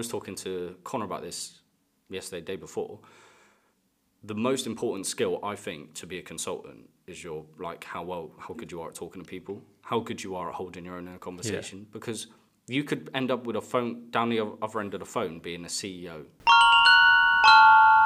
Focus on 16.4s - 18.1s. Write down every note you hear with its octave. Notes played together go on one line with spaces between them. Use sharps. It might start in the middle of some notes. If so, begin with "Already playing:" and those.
A#5 C#6 F6
F#7
F7
F#6 F#7
A5 C#6 F6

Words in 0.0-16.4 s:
was talking to Connor about this yesterday, day before. The most important skill I think to be a consultant is your like how well how good you are at talking to people, how good you are at holding your own in a conversation. Because you could end up with a phone down the other end of the phone, being a CEO,